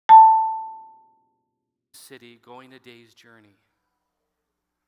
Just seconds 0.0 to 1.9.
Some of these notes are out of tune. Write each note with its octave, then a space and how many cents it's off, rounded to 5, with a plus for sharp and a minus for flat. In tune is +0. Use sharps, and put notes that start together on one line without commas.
A5 +10